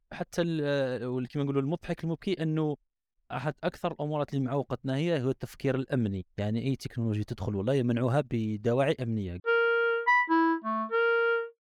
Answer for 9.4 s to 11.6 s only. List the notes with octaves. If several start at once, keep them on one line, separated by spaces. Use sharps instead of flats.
A#4
B5
E4
A3
A#4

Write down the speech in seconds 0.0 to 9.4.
حتى كما نقولوا المضحك المبكي أنه أحد أكثر الامورات اللي معوقتنا هي هو التفكير الأمني. يعني أي تكنولوجيا تدخل والله يمنعوها بدواعي أمنية.